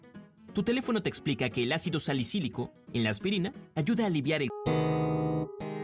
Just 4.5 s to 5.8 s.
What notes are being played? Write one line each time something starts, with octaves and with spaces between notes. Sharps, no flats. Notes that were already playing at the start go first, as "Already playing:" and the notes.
Already playing: G#4
D2 C3 D#3 B3
C3 D#3 G#3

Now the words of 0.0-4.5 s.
Tu teléfono te explica que el ácido salicílico en la aspirina ayuda a aliviar el